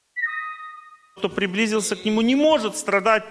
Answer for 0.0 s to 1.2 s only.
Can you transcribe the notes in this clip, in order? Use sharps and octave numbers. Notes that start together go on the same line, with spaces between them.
B6
A#6
D#6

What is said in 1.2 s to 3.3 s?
кто приблизился к нему, не может страдать